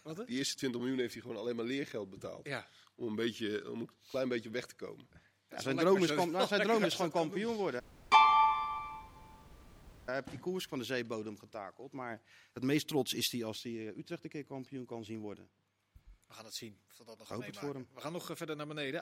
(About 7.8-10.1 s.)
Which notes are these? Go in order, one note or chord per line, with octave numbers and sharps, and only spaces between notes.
A5 C6 D6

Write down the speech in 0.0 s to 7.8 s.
Wat? Die eerste 20 miljoen heeft hij gewoon alleen maar leergeld betaald. Ja. Om, een beetje, om een klein beetje weg te komen. Ja, zijn droom is, nou, zijn droom is gewoon kampioen worden.